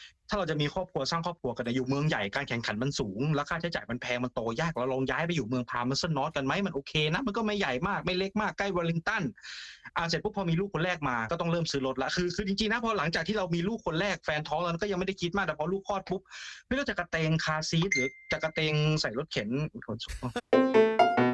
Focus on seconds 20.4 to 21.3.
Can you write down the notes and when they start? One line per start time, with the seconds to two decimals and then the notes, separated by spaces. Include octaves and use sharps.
20.53 C4
20.74 A3
20.99 F5
21.17 B2